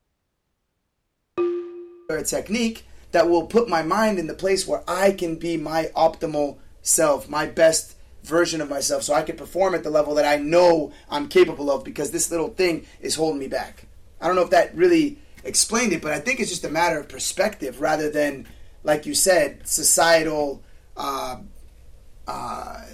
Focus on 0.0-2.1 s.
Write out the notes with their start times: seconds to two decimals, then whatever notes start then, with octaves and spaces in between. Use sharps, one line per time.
1.38 F4